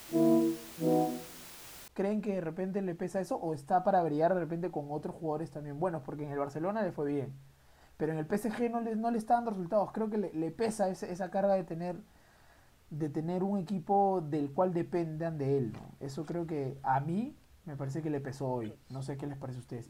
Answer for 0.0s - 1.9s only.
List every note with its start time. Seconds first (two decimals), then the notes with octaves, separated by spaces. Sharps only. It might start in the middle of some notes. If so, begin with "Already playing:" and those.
0.11 D#3 A#3 E4
0.78 E3 B3 D#4 F#4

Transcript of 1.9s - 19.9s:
¿Creen que de repente le pesa eso? ¿O está para brillar de repente con otros jugadores también buenos? Porque en el Barcelona le fue bien. Pero en el PSG no le, no le está dando resultados. Creo que le, pesa ese- esa carga de tener de tener un equipo del cual dependan de él. Eso creo que a mí me parece que le pesó hoy. No sé qué les parece a ustedes.